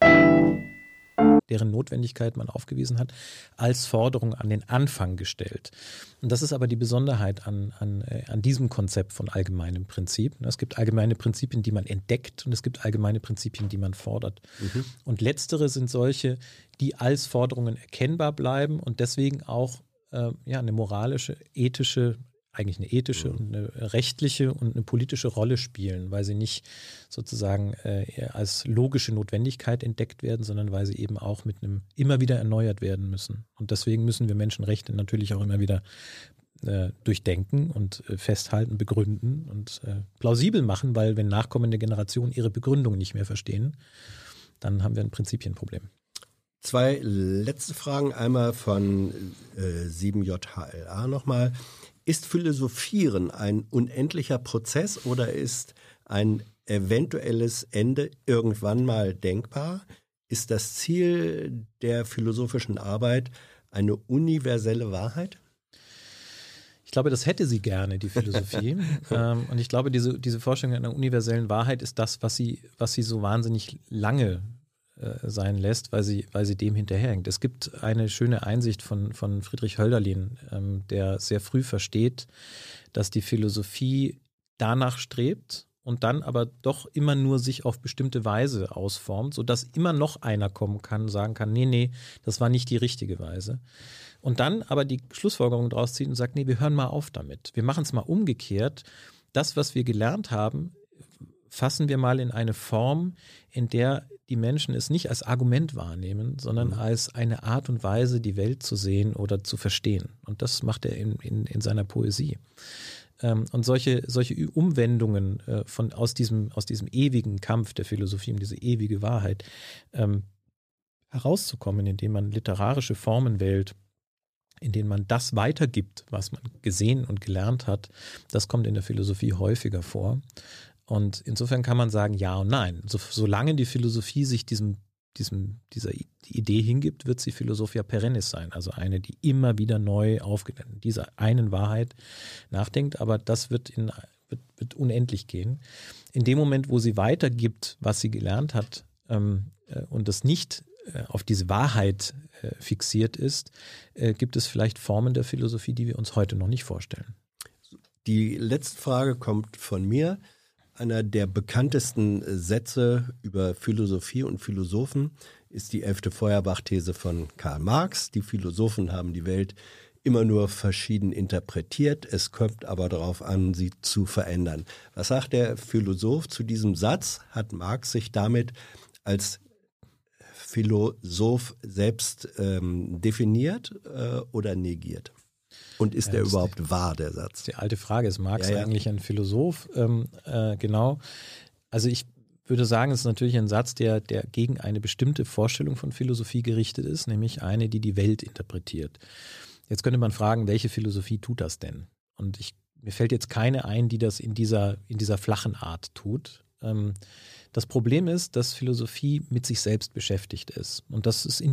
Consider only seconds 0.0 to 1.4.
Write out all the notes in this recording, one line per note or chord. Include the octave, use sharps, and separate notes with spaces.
G1 G2 E3 G3 E5
D3 A3 F5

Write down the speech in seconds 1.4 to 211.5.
deren Notwendigkeit man aufgewiesen hat, als Forderung an den Anfang gestellt. Und das ist aber die Besonderheit an, an, äh, an diesem Konzept von allgemeinem Prinzip. Es gibt allgemeine Prinzipien, die man entdeckt und es gibt allgemeine Prinzipien, die man fordert fordert. Mhm. Und letztere sind solche, die als Forderungen erkennbar bleiben und deswegen auch äh, ja, eine moralische, ethische, eigentlich eine ethische mhm. und eine rechtliche und eine politische Rolle spielen, weil sie nicht sozusagen äh, als logische Notwendigkeit entdeckt werden, sondern weil sie eben auch mit einem immer wieder erneuert werden müssen. Und deswegen müssen wir Menschenrechte natürlich auch immer wieder äh, durchdenken und äh, festhalten, begründen und äh, plausibel machen, weil wenn nachkommende Generationen ihre Begründung nicht mehr verstehen, dann haben wir ein Prinzipienproblem. Zwei letzte Fragen, einmal von äh, 7JHLA nochmal. Ist Philosophieren ein unendlicher Prozess oder ist ein eventuelles Ende irgendwann mal denkbar? Ist das Ziel der philosophischen Arbeit eine universelle Wahrheit? Ich glaube, das hätte sie gerne, die Philosophie. ähm, und ich glaube, diese, diese Vorstellung einer universellen Wahrheit ist das, was sie, was sie so wahnsinnig lange äh, sein lässt, weil sie, weil sie dem hinterherhängt. Es gibt eine schöne Einsicht von, von Friedrich Hölderlin, ähm, der sehr früh versteht, dass die Philosophie danach strebt, und dann aber doch immer nur sich auf bestimmte Weise ausformt, so dass immer noch einer kommen kann, sagen kann, nee, nee, das war nicht die richtige Weise. Und dann aber die Schlussfolgerung draus zieht und sagt, nee, wir hören mal auf damit. Wir machen es mal umgekehrt. Das, was wir gelernt haben, fassen wir mal in eine Form, in der die Menschen es nicht als Argument wahrnehmen, sondern mhm. als eine Art und Weise, die Welt zu sehen oder zu verstehen. Und das macht er in, in, in seiner Poesie. Ähm, und solche, solche Umwendungen äh, von, aus, diesem, aus diesem ewigen Kampf der Philosophie um diese ewige Wahrheit ähm, herauszukommen, indem man literarische Formen wählt, in denen man das weitergibt, was man gesehen und gelernt hat, das kommt in der Philosophie häufiger vor. Und insofern kann man sagen, ja und nein. So, solange die Philosophie sich diesem, diesem, dieser Idee hingibt, wird sie Philosophia perennis sein. Also eine, die immer wieder neu auf dieser einen Wahrheit nachdenkt. Aber das wird in, wird, wird unendlich gehen. In dem Moment, wo sie weitergibt, was sie gelernt hat, ähm, äh, und das nicht äh, auf diese Wahrheit äh, fixiert ist, äh, gibt es vielleicht Formen der Philosophie, die wir uns heute noch nicht vorstellen. Die letzte Frage kommt von mir. Einer der bekanntesten Sätze über Philosophie und Philosophen ist die elfte Feuerbach-These von Karl Marx. Die Philosophen haben die Welt immer nur verschieden interpretiert. Es kommt aber darauf an, sie zu verändern. Was sagt der Philosoph zu diesem Satz? Hat Marx sich damit als Philosoph selbst ähm, definiert äh, oder negiert? Und ist ja, der überhaupt die, wahr, der Satz? Die alte Frage, ist Marx ja, ja. eigentlich ein Philosoph? Ähm, äh, genau. Also ich würde sagen, es ist natürlich ein Satz, der, der gegen eine bestimmte Vorstellung von Philosophie gerichtet ist, nämlich eine, die die Welt interpretiert. Jetzt könnte man fragen, welche Philosophie tut das denn? Und ich, mir fällt jetzt keine ein, die das in dieser, in dieser flachen Art tut. Ähm, das Problem ist, dass Philosophie mit sich selbst beschäftigt ist. Und das ist in